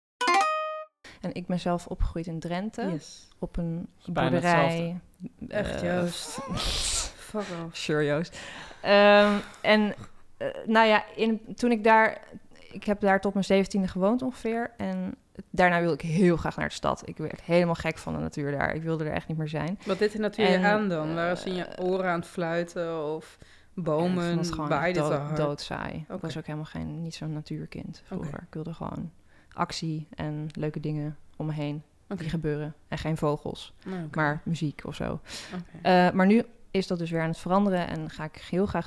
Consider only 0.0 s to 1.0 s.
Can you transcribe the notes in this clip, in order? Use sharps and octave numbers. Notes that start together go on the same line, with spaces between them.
B4
F4
G4
D#5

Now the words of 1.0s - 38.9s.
En ik ben zelf opgegroeid in Drenthe, Yes. op een boerderij. Echt, eh, Joost. Fuck off. Sure, Joost. Ehm, en nou ja, in, toen ik daar... Ik heb daar tot mijn zeventiende gewoond ongeveer. En daarna wilde ik heel graag naar de stad. Ik werd helemaal gek van de natuur daar. Ik wilde er echt niet meer zijn. Wat deed de natuur je En, aan dan? Waren ze in je eh, oren aan het fluiten of En ik bomen? het gewoon dood, hard? doodsaai. Ik Oké. was ook helemaal geen, niet zo'n natuurkind vroeger. Ik wilde gewoon actie en leuke dingen om me heen. Oké. die gebeuren. En geen vogels, Nou, maar muziek of zo. Eh, maar nu is dat dus weer aan het veranderen en ga ik heel graag